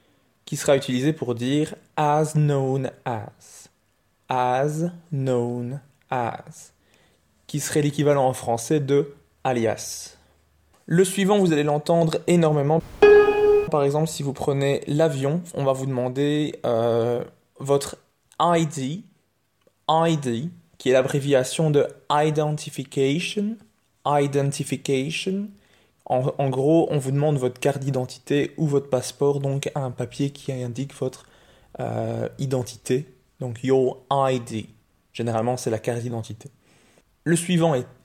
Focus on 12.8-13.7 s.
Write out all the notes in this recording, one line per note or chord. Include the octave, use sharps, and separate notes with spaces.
G#4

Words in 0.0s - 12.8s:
Qui sera utilisé pour dire as known as. As known as. Qui serait l'équivalent en français de alias. Le suivant, vous allez l'entendre énormément.